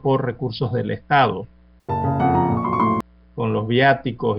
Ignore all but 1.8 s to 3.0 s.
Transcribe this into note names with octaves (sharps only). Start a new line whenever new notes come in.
F#1 A5
C#3
F2 F#5
F3 A#5
A#1
C#6
F#3 C6
C#6
A2 C6